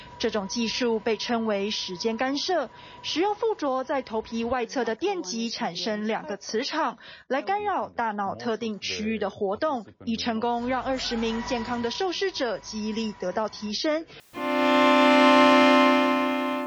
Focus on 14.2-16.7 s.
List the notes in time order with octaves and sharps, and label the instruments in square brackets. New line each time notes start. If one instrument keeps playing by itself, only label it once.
[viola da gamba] C4 D4 F4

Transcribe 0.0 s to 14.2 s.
这种技术被称为时间干涉，使用附着在头皮外侧的电极产生两个磁场，来干扰大脑特定区域的活动，已成功让二十名健康的受试者记忆力得到提升。